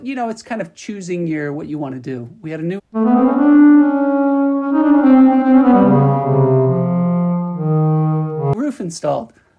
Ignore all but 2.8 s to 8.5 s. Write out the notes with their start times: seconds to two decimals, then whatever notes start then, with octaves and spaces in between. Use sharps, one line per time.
2.95 A3
3.05 B3
3.16 C4
3.26 C#4
3.36 D4
3.77 C#4
4.60 C#4
4.73 D#4
4.82 D4
4.92 C#4
5.02 C4
5.15 C4
5.29 C4
5.43 C4
5.54 C#4
5.63 B3
5.73 G3
5.84 C#3
6.25 C3
6.67 F3
7.50 D#3
8.33 C#3